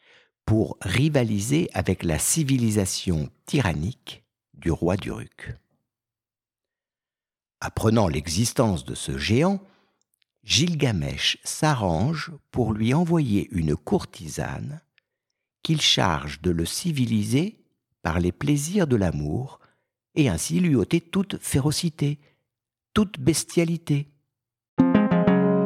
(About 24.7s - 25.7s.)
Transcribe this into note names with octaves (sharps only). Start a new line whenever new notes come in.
F3 C4
G#3 C4
F3 G#3
C#3 F#3
G#3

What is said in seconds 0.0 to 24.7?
pour rivaliser avec la civilisation tyrannique du roi d'Uruk. Apprenant l'existence de ce géant, Gilgamesh s'arrange pour lui envoyer une courtisane qu'il charge de le civiliser par les plaisirs de l'amour et ainsi lui ôter toute férocité, toute bestialité.